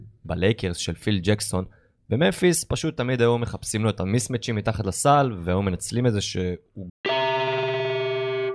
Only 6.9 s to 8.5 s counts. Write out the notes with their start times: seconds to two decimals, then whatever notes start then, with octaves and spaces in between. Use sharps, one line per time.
7.06 G4 E5